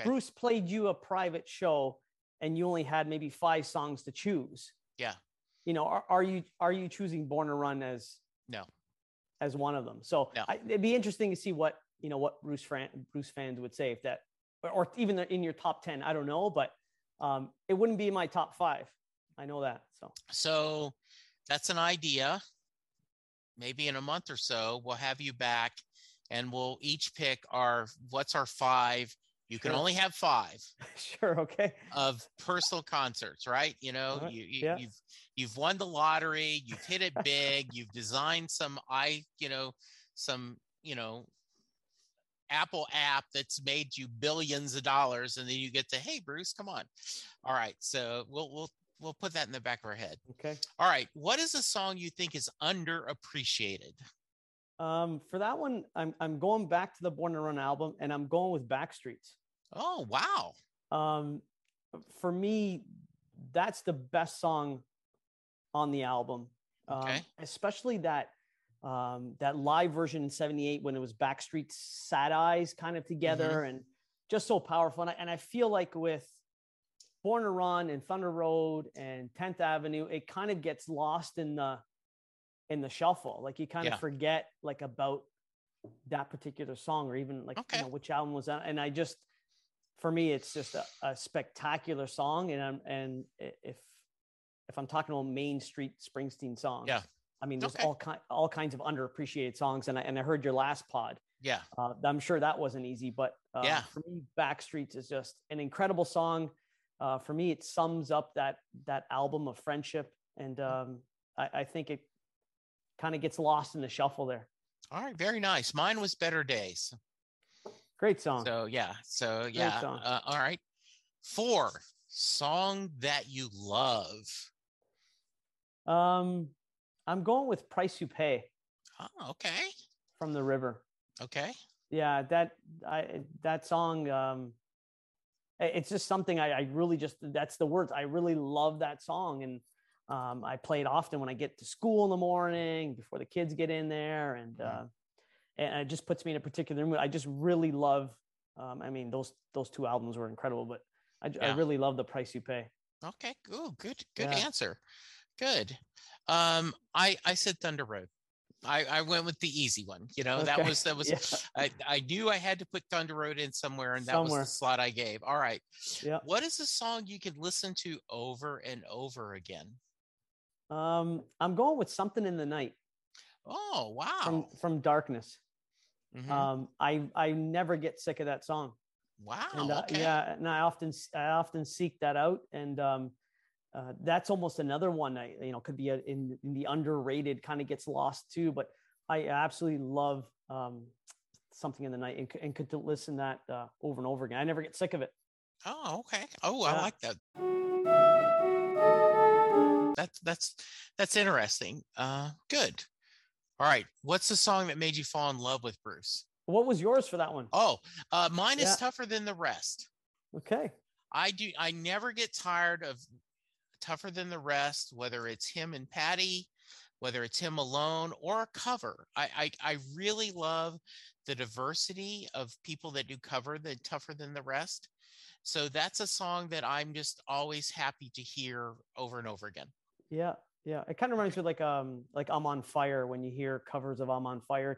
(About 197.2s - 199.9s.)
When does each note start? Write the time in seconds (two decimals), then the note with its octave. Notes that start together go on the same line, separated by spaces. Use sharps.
197.37 F#4
197.86 E5
198.39 F#4
198.77 A4 D#5
199.12 A4
199.53 D4 G#4